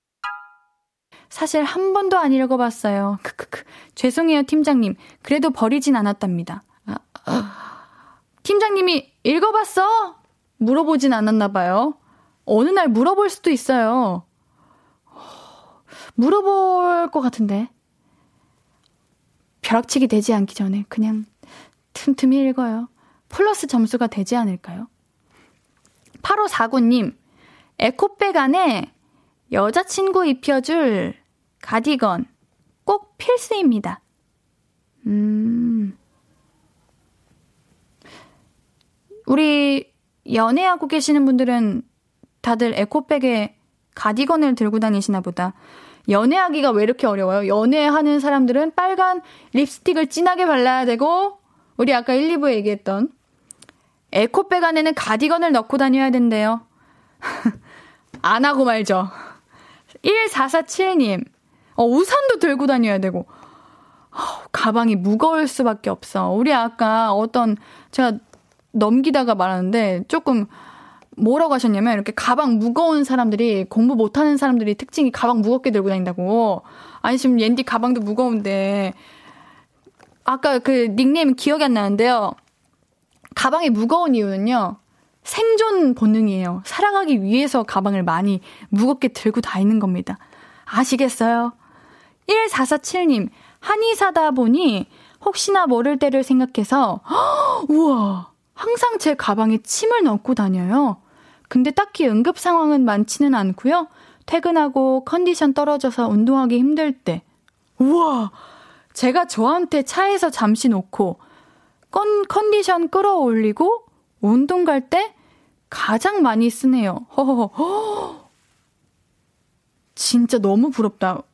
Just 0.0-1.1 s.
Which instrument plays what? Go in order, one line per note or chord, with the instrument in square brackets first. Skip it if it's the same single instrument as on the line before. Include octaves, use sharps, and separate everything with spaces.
[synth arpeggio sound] G#5 B5 D#6 F6